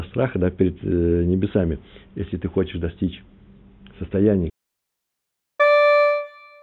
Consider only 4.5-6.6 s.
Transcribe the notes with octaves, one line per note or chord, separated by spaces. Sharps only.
D5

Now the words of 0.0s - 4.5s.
страха да, перед э, небесами. Если ты хочешь достичь состояния,